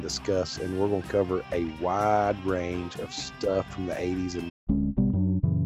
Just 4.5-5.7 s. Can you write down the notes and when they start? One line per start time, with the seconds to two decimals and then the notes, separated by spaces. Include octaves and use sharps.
4.69 D1 D2 G#3 C#4
4.97 G#1 B2 G3 B3
5.13 F#2 F#3 D4
5.43 F#2 A#2 C#3 E3